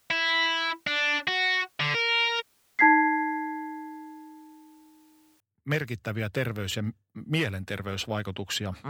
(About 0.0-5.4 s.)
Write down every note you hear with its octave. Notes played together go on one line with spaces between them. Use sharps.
E4
D4
F#4
D3
A#4
D#4 A5 G#6 B6 C7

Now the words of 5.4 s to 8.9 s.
merkittäviä terveys- ja mielenterveysvaikutuksia, mm.